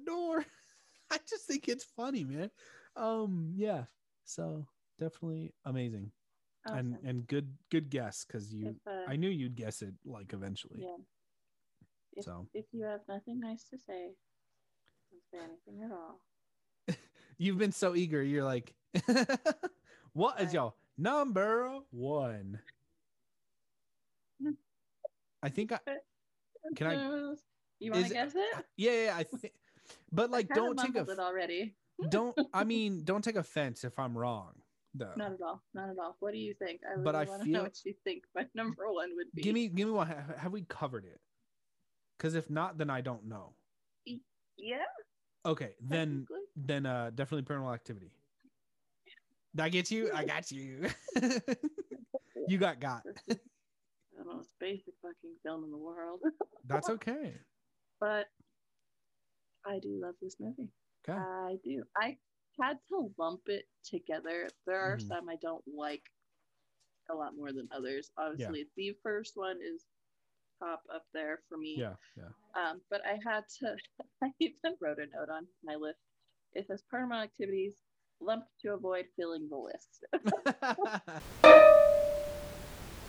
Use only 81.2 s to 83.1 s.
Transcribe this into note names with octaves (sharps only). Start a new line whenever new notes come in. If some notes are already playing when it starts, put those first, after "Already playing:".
D5 D#5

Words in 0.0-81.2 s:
door. I just think it's funny, man. Um yeah. So definitely amazing Awesome. and good good guess because you If, uh, I knew you'd guess it like eventually. yeah. If, So. if you have nothing nice to say, don't say anything at all. You've been so eager. You're like, what is y'all number one? I think I Can I- You want to guess it? yeah, yeah I think, but like don't take a already. don't I mean don't take offense if I'm wrong though. Not at all. Not at all. What do you think? I really But I want to know what you think my number one would be. Give me give me one. Ha- Have we covered it? Because if not, then I don't know. Yeah. Okay, then then uh definitely paranormal activity. Did I get you? I got you. you got got. the most basic fucking film in the world. That's okay. but I do love this movie. Okay. I do. I had to lump it together. There are Mhm. some I don't like a lot more than others. Obviously, the first one is top up there for me. Yeah, yeah. Um, but I had to. I even wrote a note on my list. It says paranormal activities lumped to avoid filling the list.